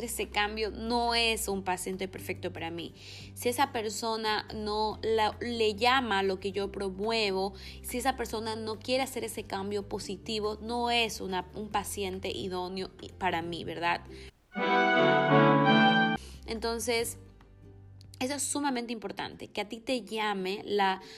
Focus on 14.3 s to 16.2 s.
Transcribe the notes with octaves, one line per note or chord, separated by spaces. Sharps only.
G3 B3 E4 F#5
D3 F#3 B3 E4
D3 A3 C#4 E4
E3 A3 D4 G5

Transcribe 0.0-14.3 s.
ese cambio, no es un paciente perfecto para mí. Si esa persona no le llama lo que yo promuevo, si esa persona no quiere hacer ese cambio positivo, no es un paciente idóneo para mí, ¿verdad?